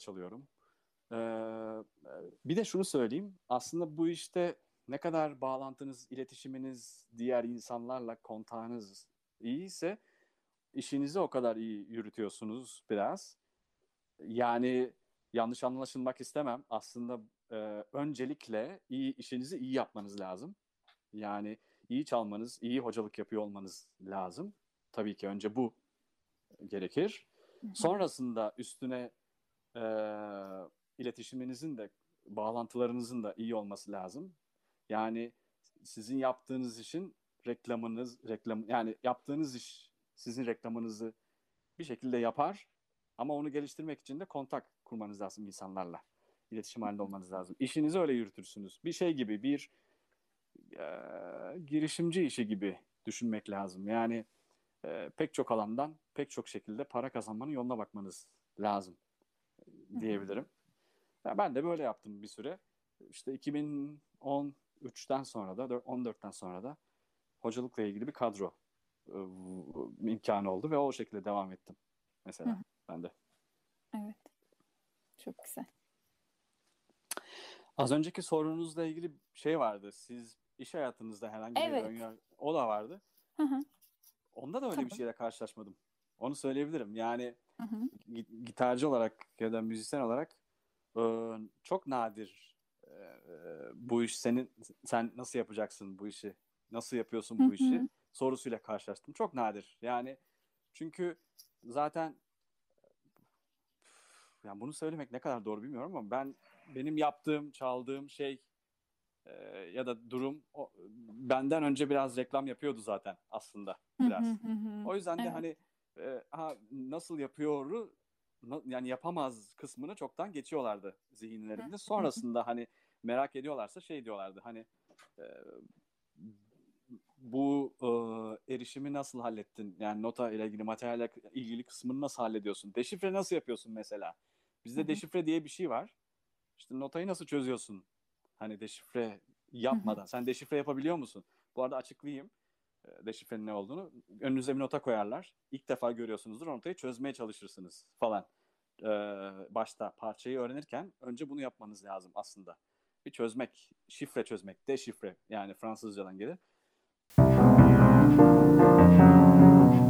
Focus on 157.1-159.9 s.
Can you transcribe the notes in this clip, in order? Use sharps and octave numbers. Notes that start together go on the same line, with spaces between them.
C2
B2 G#3 C4
C2
B2 G#3 C4
D3
F3 A#3 D4
D3
F3 A#3 D4
F2
C#3 F#3
F2
C#3 F#3
B2